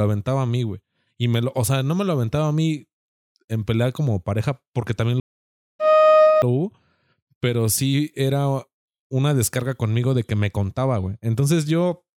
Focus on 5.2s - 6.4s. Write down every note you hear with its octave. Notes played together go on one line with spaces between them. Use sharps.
D#5